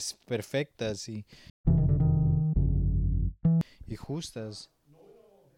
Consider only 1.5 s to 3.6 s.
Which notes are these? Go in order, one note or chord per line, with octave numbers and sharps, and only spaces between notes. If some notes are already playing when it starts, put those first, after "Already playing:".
F#1 F2 C3 E3
D#3
D3
D#3
G1 F2 C#3
E3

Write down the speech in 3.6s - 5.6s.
y justas.